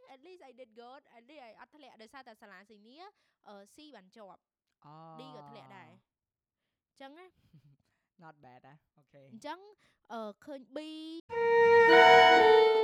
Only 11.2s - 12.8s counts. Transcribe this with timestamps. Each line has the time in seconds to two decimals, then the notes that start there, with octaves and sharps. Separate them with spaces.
11.35 A#4
11.88 E4 F#5
12.39 A4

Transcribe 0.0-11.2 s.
at least I did good at least I អត់ធ្លាក់ដោយសារតែសាលាស៊ីនី អឺ C បានជាប់ D ក៏ធ្លាក់ដែរអញ្ចឹងណា not bad ណាអូខេអញ្ចឹង អឺឃើញ B